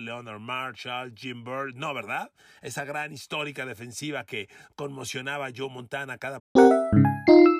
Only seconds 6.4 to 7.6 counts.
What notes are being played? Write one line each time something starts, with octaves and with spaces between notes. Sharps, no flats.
C4 G4 A#4 F#5
E5
G#2 C#3
G#5
D#4 F4 C7
E6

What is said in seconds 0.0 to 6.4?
Leonard Marshall, Jim Bird, no, ¿verdad? Esa gran histórica defensiva que conmocionaba a Joe Montana cada